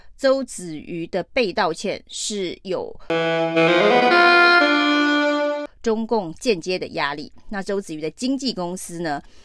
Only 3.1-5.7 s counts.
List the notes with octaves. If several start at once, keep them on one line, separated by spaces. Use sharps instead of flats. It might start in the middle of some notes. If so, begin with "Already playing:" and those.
Already playing: E3
E3
F3
G#3
B3
B3
F4
D4